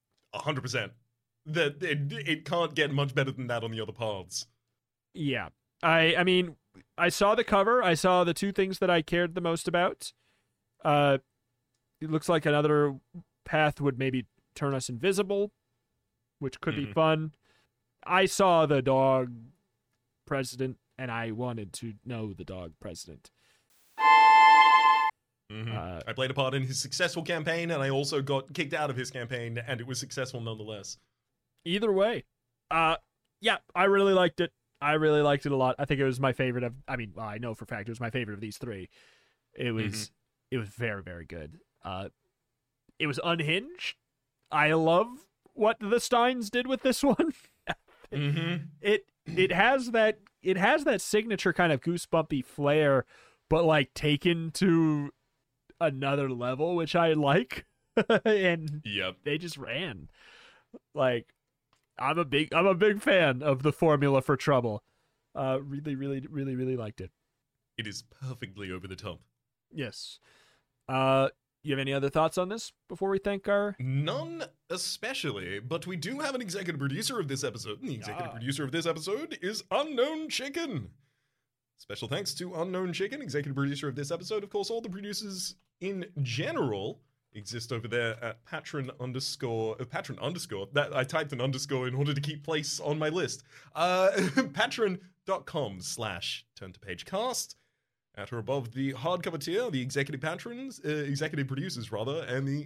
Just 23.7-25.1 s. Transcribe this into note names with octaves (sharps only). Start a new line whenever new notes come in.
A5 C6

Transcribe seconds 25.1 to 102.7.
Mhm. Uh, I played a part in his successful campaign, and I also got kicked out of his campaign, and it was successful nonetheless. either way uh yeah i really liked it i really liked it a lot i think it was my favorite of i mean well, i know for a fact it was my favorite of these three it was it was very very good uh it was unhinged i love what the Stines did with this one Mm-hmm. it it has that it has that signature kind of goosebumpy flair but like taken to another level which i like and Yep. they just ran. Like I'm a big I'm a big fan of the formula for trouble. Uh really really really really liked it. It is perfectly over the top. Yes. Uh you have any other thoughts on this before we thank our None especially, but we do have an executive producer of this episode. and The executive Ah. producer of this episode is Unknown Chicken. Special thanks to Unknown Chicken, executive producer of this episode. Of course, all the producers in general exist over there at patron underscore uh, patron underscore that I typed an underscore in order to keep place on my list. Uh patreon.com slash turn to page cast. At or above the hardcover tier, the executive patrons, uh, executive producers rather, and the